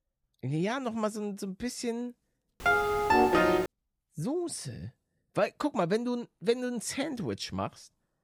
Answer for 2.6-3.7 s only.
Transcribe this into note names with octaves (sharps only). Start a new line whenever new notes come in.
G#4 F5
A#3 D4 F#4 A5
F3 F#3 D#4 F4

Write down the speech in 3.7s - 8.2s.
Soße. Weil, guck mal, wenn du, wenn du ein Sandwich machst,